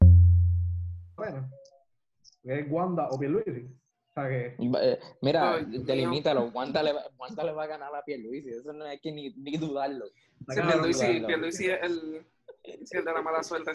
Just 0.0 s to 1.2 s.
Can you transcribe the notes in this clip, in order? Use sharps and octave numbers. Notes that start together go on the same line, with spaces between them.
F2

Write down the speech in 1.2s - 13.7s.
pena. Es Wanda o Pierluisi. O sea que. Eh, Mira, delimítalo. Wanda le, va- Wanda le va a ganar a Pierluisi. Eso no hay que ni, ni dudarlo. Sí, Pierluisi, dudarlo. Pierluisi es el, sí, el de la mala suerte